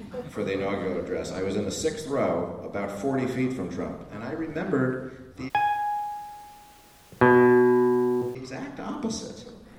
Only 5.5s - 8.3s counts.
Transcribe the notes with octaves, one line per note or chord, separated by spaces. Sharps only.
G#5
B2